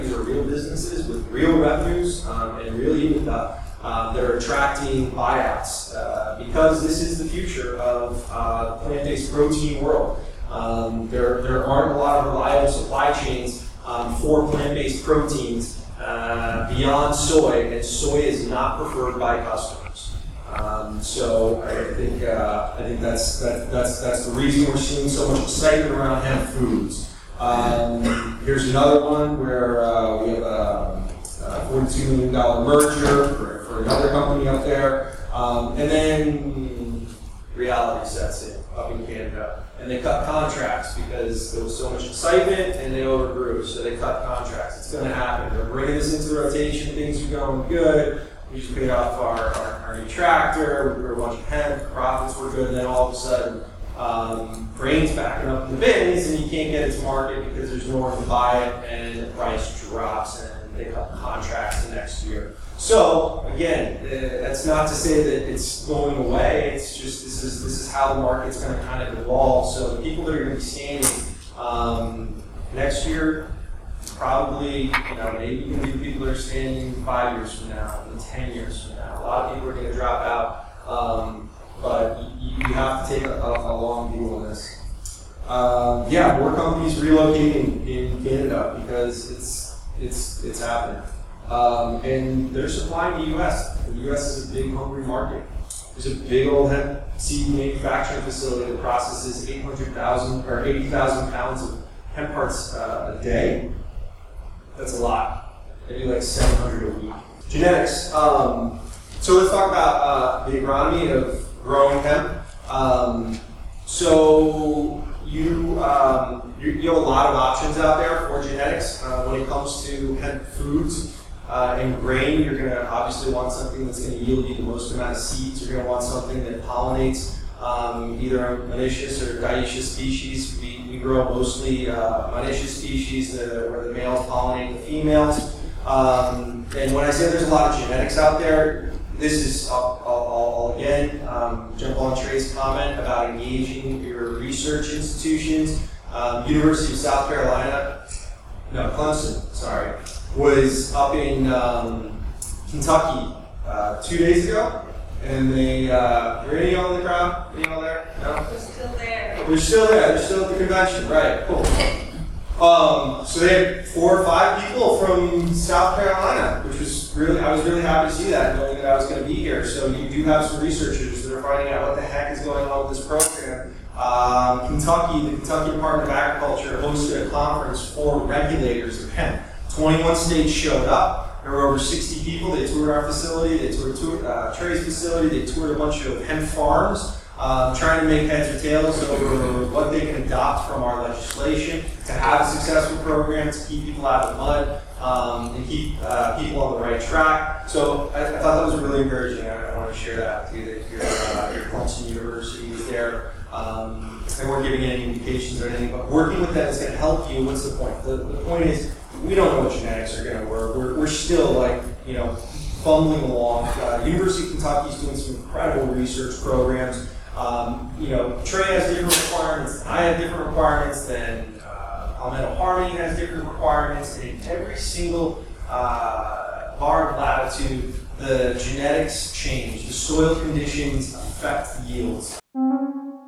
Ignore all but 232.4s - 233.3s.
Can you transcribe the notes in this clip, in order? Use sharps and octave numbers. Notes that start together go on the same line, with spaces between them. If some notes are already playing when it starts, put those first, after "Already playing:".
C4
C#4